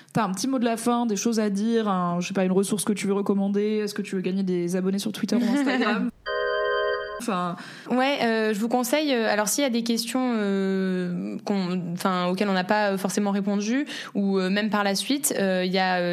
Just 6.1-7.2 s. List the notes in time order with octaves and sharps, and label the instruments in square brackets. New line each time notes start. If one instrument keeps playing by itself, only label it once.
[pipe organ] G#4 B4 C#5 D#5 C6 G6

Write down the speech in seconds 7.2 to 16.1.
Enfin, ouais, euh, je vous conseille. Euh, alors, s'il y a des questions, euh, enfin, auxquelles on n'a pas forcément répondu, ou même par la suite, il y a